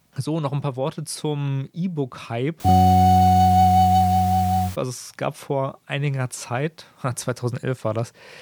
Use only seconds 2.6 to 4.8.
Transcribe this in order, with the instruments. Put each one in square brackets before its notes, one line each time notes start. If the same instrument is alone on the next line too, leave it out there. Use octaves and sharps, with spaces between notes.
[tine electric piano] F#2 F#3 [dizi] F#5